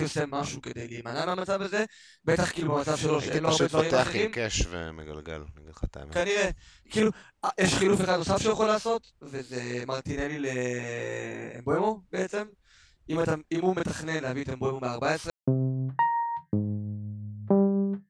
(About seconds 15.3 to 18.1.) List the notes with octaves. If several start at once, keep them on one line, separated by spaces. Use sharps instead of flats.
C3
A#5
G#2
G3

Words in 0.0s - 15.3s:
עושה משהו כדי להימנע מהמצב הזה, בטח כאילו במצב שלו שאין הייתי לו הרבה פשוט דברים פותח עם אחרים. קאש ומגלגל, אני אגיד לך את האמת. כנראה, כאילו, אה, יש חילוף אחד נוסף שהוא יכול לעשות, וזה מרטינלי לאמבוימו בעצם. אם, אתה, אם הוא מתכנן להביא את אמבוימו מ-14,